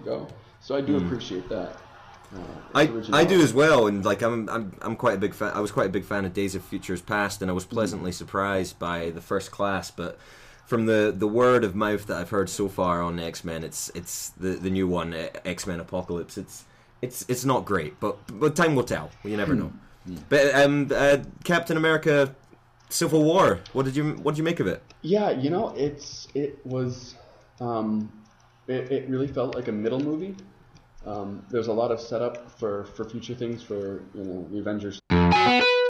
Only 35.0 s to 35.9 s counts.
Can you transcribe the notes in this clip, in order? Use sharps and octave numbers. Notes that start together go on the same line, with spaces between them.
F2
F#4 G#5
B3
B4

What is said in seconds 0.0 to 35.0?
go. So I do appreciate that. Uh, I, I do as well, and like I'm, I'm I'm quite a big fan. I was quite a big fan of Days of Futures Past, and I was pleasantly surprised by the first class. But from the, the word of mouth that I've heard so far on X Men, it's it's the, the new one, X Men Apocalypse. It's it's it's not great, but but time will tell. You never know. But um, uh, Captain America, Civil War. What did you what did you make of it? Yeah, you know, it's it was, um, it, it really felt like a middle movie. Um, there's a lot of setup for, for future things for you know the Avengers